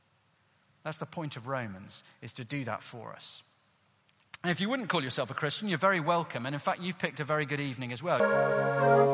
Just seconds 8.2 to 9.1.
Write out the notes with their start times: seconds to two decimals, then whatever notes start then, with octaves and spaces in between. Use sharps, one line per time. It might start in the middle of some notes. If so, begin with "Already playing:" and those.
Already playing: G#3 A#4 C#5
8.32 C#3
8.55 C#3
8.78 A#3 C5
8.87 A#4
8.94 G#4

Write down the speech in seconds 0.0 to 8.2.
That's the point of Romans, is to do that for us. And if you wouldn't call yourself a Christian, you're very welcome. And in fact, you've picked a very good evening as well.